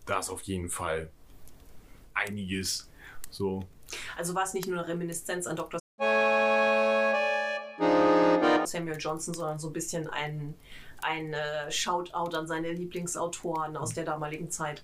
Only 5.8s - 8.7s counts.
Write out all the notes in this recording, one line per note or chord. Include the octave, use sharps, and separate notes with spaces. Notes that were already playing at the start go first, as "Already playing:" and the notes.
A3 C#5 G#5
D5 G#5
F3 D4 D#4 G#4
B3 D#4 F4 A#4 D5 G5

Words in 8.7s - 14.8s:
Samuel Johnson, sondern so ein bisschen ein, ein äh, Shoutout an seine Lieblingsautoren aus der damaligen Zeit.